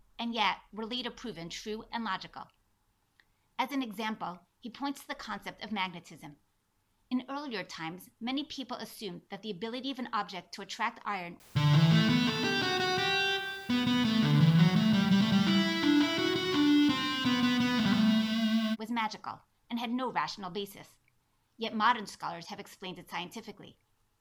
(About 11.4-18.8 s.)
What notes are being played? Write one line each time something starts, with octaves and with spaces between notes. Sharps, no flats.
D3
E3
A3
B3
A4
G4
F#4
F#4
G4
B3
B3
A3
D3
E3
F#3
A3
G3
G3
A3
G3
E4
D4
E4
F#4
F#4
D4
C4
B3
B3
B3
A3
G3
A3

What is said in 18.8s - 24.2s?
was magical and had no rational basis. Yet modern scholars have explained it scientifically.